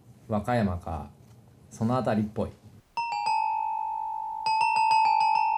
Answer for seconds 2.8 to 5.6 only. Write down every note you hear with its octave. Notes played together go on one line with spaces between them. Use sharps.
A#5
G#5
A5
A5
A#5
A5
A5
G#5
A5
A#5